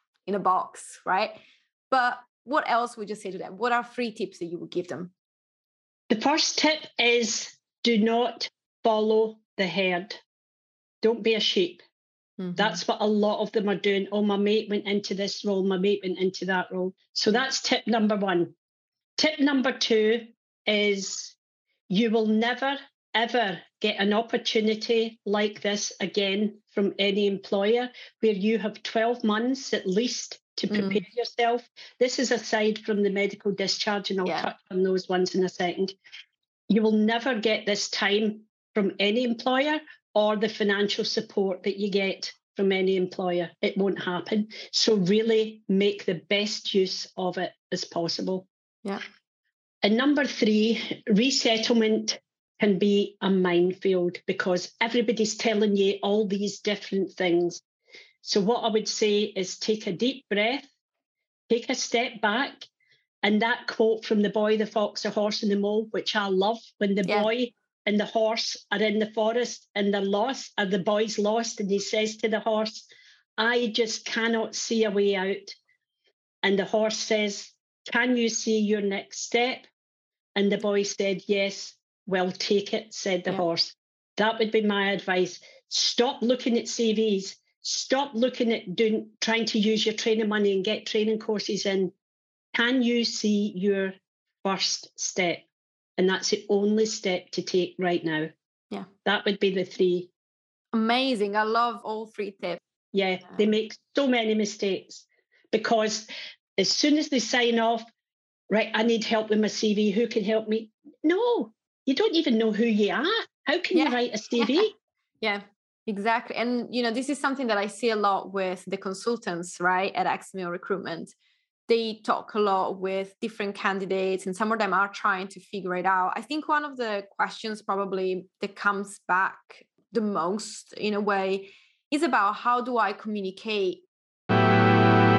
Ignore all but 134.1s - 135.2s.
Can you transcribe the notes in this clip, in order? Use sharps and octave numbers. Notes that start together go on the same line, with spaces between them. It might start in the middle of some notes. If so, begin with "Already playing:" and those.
A2 F#3 B3 E4 G4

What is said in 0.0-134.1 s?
in a box right but what else would you say to them what are three tips that you would give them the first tip is do not follow the herd don't be a sheep mm-hmm. That's what a lot of them are doing. Oh, my mate went into this role, my mate went into that role. So that's tip number one. Tip number two is you will never, ever get an opportunity like this again from any employer where you have 12 months at least to mm. prepare mm. yourself. This is aside from the medical discharge, and I'll yeah. touch on those ones in a second. You will never get this time from any employer or the financial support that you get from any employer. It won't happen. So, really make the best use of it as possible. Yeah. And number three, resettlement can be a minefield because everybody's telling you all these different things. So, what I would say is take a deep breath, take a step back, And that quote from the boy, the fox, the horse, and the mole, which I love, when the yeah. boy and the horse are in the forest and they're lost, and the boy's lost, and he says to the horse, I just cannot see a way out. And the horse says, Can you see your next step? And the boy said, Yes, well, take it, said the yeah. horse. That would be my advice. Stop looking at CVs. Stop looking at doing trying to use your training money and get training courses in. Can you see your first step? And that's the only step to take right now. Yeah. That would be the three. Amazing. I love all three tips. Yeah, yeah. they make so many mistakes because as soon as they sign off, right, I need help with my CV. Who can help me? No, you don't even know who you are. How can yeah. you write a CV? yeah, exactly. And you know, this is something that I see a lot with the consultants, right, at Ex-Mil Recruitment. They talk a lot with different candidates, and some of them are trying to figure it out. I think one of the questions probably that comes back the most, in a way, is about how do I communicate